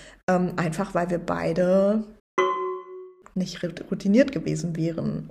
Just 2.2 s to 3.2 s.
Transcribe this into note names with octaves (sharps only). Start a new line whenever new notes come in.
F#4 C#6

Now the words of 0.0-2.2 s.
Ähm, einfach weil wir beide